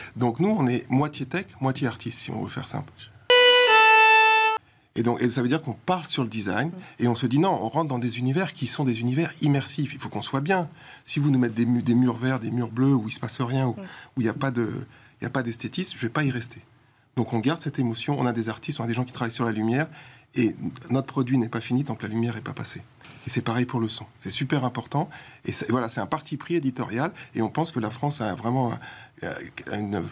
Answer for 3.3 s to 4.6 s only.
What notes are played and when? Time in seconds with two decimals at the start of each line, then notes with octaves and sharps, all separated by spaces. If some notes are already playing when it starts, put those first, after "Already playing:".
Already playing: B4
3.69 A4